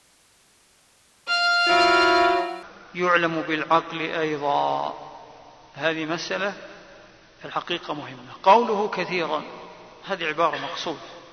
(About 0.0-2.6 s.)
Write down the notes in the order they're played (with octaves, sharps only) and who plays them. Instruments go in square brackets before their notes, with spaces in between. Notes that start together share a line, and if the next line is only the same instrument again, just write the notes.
[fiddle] F5 F6
[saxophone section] F#3 E4 F4